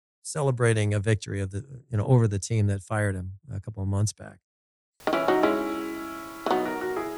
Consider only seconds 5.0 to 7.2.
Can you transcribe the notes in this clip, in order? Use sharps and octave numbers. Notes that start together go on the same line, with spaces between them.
D#3
E3 C#4 E4
F#3 D#4 F#4
G#3 C#4 E4
E3
F#3 B3 D#4
F#4 A#4
F#4 A#4
E4 G#4